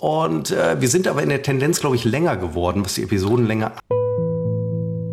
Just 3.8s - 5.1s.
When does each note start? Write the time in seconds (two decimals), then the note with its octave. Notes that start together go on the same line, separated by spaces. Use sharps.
3.90 A2 B4
4.18 E3
4.45 A2
4.72 E3